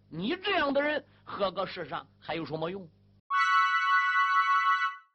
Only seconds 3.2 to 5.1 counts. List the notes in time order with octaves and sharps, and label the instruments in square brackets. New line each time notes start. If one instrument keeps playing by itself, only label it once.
[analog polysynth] C#6 E6 F#6 B6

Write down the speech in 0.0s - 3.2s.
你这样的人，何个世上还有什么用？